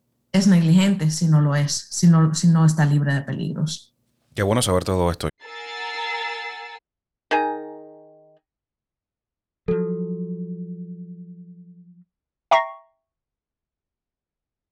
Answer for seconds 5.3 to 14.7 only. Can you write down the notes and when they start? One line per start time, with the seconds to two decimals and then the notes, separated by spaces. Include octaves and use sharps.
5.43 A#4 F#5 G#5 E6 A6 C7
7.31 D#3 G#4 G#5 A#5
9.68 F3 F#3 A4
12.51 E5 G5 A#5 C#6 A#6 C7